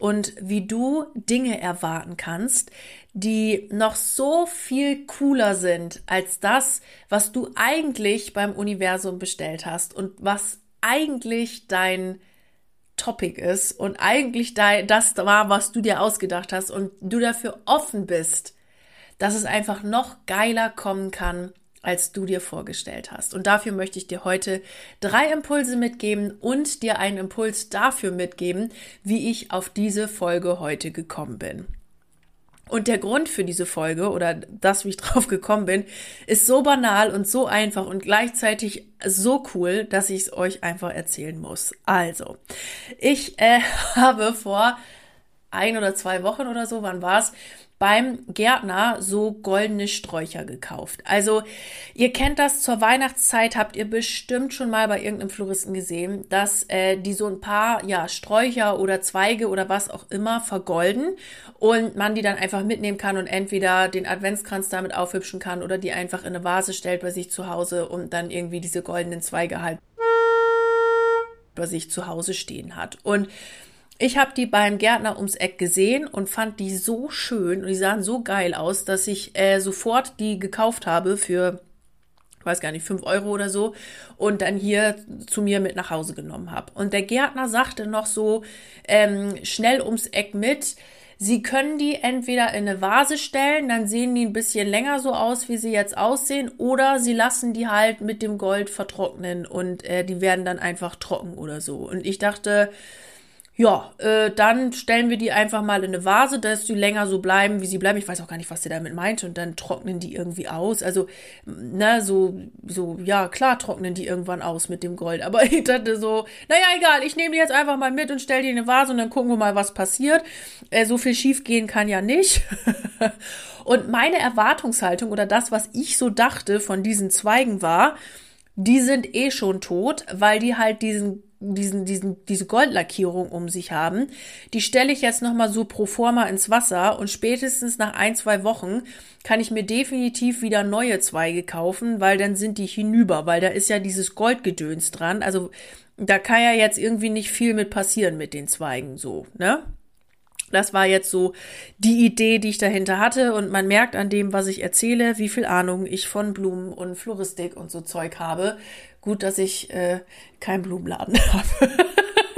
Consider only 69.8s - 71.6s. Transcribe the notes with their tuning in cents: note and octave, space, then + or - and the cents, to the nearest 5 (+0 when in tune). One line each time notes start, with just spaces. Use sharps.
A#4 -25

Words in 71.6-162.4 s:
bei sich zu Hause stehen hat. Und ich habe die beim Gärtner ums Eck gesehen und fand die so schön und die sahen so geil aus, dass ich äh, sofort die gekauft habe für, ich weiß gar nicht, fünf Euro oder so und dann hier zu mir mit nach Hause genommen habe. Und der Gärtner sagte noch so ähm, schnell ums Eck mit, Sie können die entweder in eine Vase stellen, dann sehen die ein bisschen länger so aus, wie sie jetzt aussehen, oder sie lassen die halt mit dem Gold vertrocknen und äh, die werden dann einfach trocken oder so. Und ich dachte, ja, äh, dann stellen wir die einfach mal in eine Vase, dass die länger so bleiben, wie sie bleiben. Ich weiß auch gar nicht, was der damit meinte. Und dann trocknen die irgendwie aus. Also, ne, so, so, ja, klar trocknen die irgendwann aus mit dem Gold. Aber ich dachte so, naja, egal, ich nehme die jetzt einfach mal mit und stelle die in eine Vase und dann gucken wir mal, was passiert. Äh, so viel schief gehen kann ja nicht. und meine Erwartungshaltung oder das, was ich so dachte von diesen Zweigen war, die sind eh schon tot, weil die halt diesen diesen, diesen, diese Goldlackierung um sich haben. Die stelle ich jetzt nochmal so pro forma ins Wasser und spätestens nach ein, zwei Wochen kann ich mir definitiv wieder neue Zweige kaufen, weil dann sind die hinüber, weil da ist ja dieses Goldgedöns dran. Also da kann ja jetzt irgendwie nicht viel mit passieren mit den Zweigen so, ne? Das war jetzt so die Idee, die ich dahinter hatte. Und man merkt an dem, was ich erzähle, wie viel Ahnung ich von Blumen und Floristik und so Zeug habe. Gut, dass ich äh, keinen Blumenladen habe.